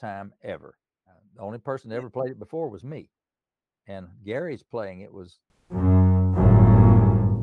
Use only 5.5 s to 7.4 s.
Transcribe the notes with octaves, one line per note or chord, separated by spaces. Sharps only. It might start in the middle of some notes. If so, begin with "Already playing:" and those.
F#2
G1 F#2 A2